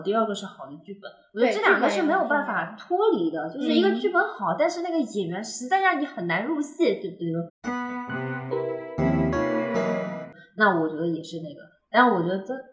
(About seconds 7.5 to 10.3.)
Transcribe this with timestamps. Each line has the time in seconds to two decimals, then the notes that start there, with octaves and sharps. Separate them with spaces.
7.64 B3 F#5
8.10 C3 B3 F#6
8.51 E4 G4 A#4 B4
8.98 D#2 C3 F3 C#4 E4
9.33 C3 A#3 C#4 D#4 F4 B4 C#5
9.75 E3 F#3 D#4 A#4 D#5